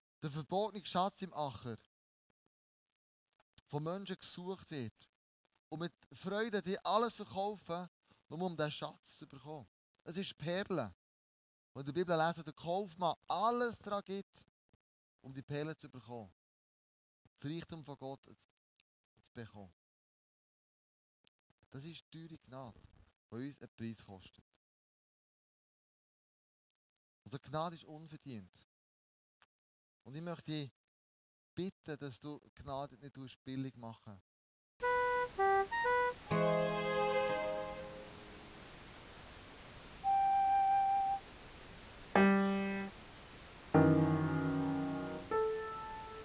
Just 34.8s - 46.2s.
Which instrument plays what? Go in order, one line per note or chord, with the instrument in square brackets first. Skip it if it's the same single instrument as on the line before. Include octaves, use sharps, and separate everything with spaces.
[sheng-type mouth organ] B4
G4
A#5
B4
[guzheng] E3 G#3 C#5 [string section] G#4 C5
[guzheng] D#4
[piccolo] G5
[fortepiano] G3
[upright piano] F#2 D#3 E3
A4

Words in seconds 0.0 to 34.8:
der verbotene Schatz im Acher von Menschen gesucht wird und mit Freude die alles verkaufen, nur um diesen Schatz zu bekommen. Es ist Perle. Und in der Bibel lesen, der Kaufmann alles daran gibt, um die Perle zu bekommen. Das Reichtum von Gott zu bekommen. Das ist teure Gnade, die uns einen Preis kostet. Also Gnade ist unverdient. Und ich möchte dich bitten, dass du Gnade nicht billig machen